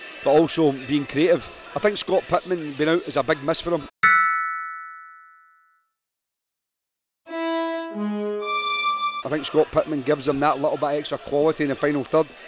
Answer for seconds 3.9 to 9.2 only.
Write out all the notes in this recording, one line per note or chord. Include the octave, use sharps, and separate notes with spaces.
E6 F#6 A6 B6 C#7
E4
G#3
D6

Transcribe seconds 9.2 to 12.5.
I think Scott Pittman gives them that little bit extra quality in the final third.